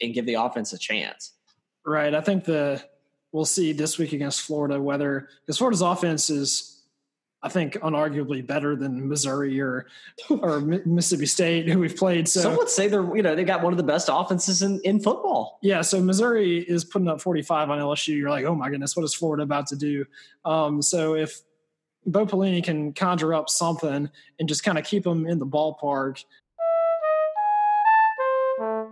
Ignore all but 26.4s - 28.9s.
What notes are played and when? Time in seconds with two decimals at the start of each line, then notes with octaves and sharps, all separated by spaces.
26.60 E5
27.01 D#5
27.37 G#5
27.85 A5
28.19 C5
28.60 A3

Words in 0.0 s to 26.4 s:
and give the offense a chance? Right. I think the we'll see this week against Florida whether because Florida's offense is I think unarguably better than Missouri or or Mississippi State, who we've played. So some would say they're you know they got one of the best offenses in, in football. Yeah, so Missouri is putting up 45 on LSU. You're like, oh my goodness, what is Florida about to do? Um, so if Bo Pelini can conjure up something and just kind of keep them in the ballpark,